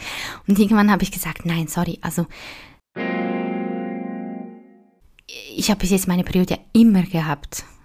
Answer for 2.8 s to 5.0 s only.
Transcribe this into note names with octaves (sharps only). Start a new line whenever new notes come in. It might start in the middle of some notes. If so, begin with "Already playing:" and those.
F#3 G#3 A#3 C4 F4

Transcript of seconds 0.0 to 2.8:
Und irgendwann habe ich gesagt, nein, sorry, also